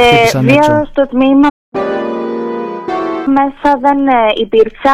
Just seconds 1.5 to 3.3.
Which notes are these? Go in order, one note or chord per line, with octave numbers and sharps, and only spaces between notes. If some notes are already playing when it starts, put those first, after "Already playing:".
F3 G#3 A#3 C#4 G4 B4 D5
E4 F#4 G4 A4 C5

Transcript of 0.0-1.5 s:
χτύπησαν έξω. βία στο τμήμα